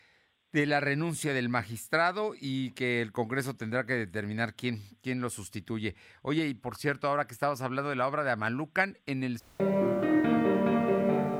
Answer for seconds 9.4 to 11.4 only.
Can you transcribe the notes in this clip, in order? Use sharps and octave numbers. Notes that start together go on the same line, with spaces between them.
G3
A#2
D#4
A#3
G3
A#3
G3
D3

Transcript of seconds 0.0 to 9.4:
de la renuncia del magistrado y que el Congreso tendrá que determinar quién, quién lo sustituye. Oye, y por cierto, ahora que estabas hablando de la obra de Amalucan, en el